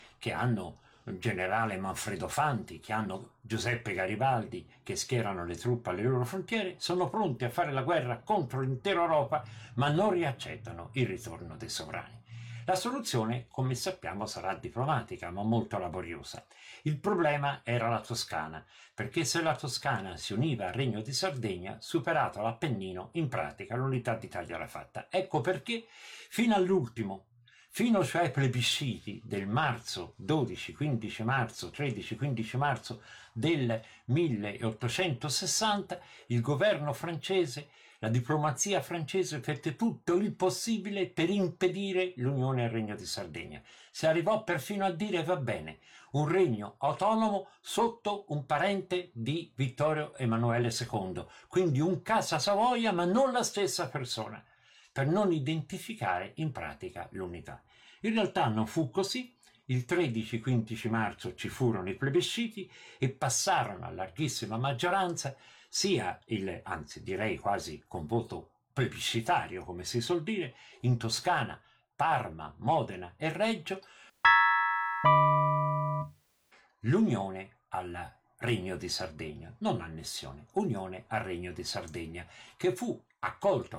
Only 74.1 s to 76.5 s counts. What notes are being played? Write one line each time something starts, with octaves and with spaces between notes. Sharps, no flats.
A#5 C#6 E6 G#6 A6 B6
D3 D#5 B5 D6